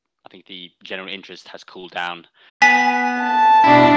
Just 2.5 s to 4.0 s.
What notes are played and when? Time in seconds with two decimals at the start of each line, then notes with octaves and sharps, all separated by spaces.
2.62 B3 G#5 B6
3.21 A5
3.64 B2 D4 E4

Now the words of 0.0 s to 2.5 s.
I think the general interest has cooled down